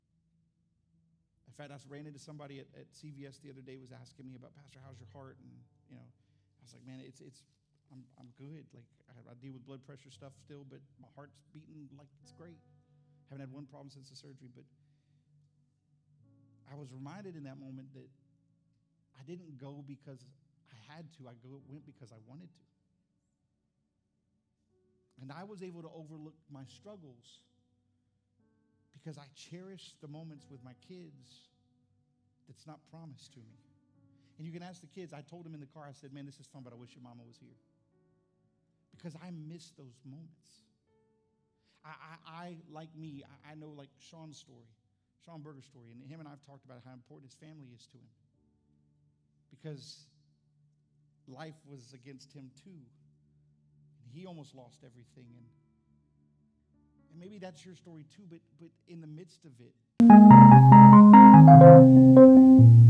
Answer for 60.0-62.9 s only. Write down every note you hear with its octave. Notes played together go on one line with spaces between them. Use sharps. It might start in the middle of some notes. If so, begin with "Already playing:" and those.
Already playing: A#3
G#3 G#5
C3 A#5
C3 G#5
G#3 A#5
G#3 C6
C4 A#5
D#3 G#5
F5
C3
C5
C4
C4
C4 C5
C4
A#2